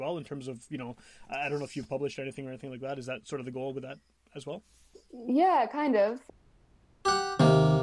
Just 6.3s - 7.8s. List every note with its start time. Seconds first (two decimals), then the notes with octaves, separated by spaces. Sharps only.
7.05 G4 F#5
7.40 D#2 C3 A#3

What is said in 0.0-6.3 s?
well in terms of you know I I don't know if you've published anything or anything like that. Is that sort of the goal with that as well? Yeah, kind of.